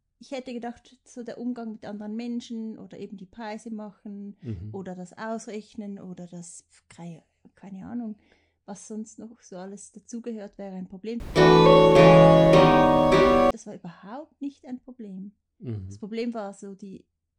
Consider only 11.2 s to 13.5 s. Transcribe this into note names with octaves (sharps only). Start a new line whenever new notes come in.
E3 A3 D4 F#4 B4
C#5
C#3 E3 G#3 C#5
D#3 G3 B3 D#4 C#5
G3 B3 E4 G4